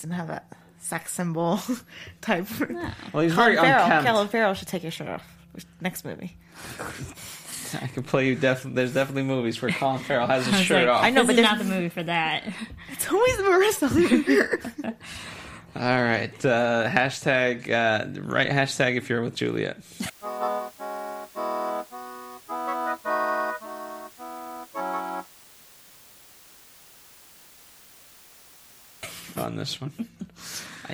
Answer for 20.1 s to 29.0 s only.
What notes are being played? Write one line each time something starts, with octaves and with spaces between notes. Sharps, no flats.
G#3 B3 F#4 G#4
F#4 A4
F#4
G#3 C#4 F#4
G#3 B3 E4 F#4
B3 F#4
B3 E4 G#4
C#5 E5
B4 D#5
A3 D#4 F#4 B4 D#5
A3 D#4 F#4
B3 E4
F#3 C#4 E4 A4 C#5
A4 C#5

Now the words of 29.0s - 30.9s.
on this one. I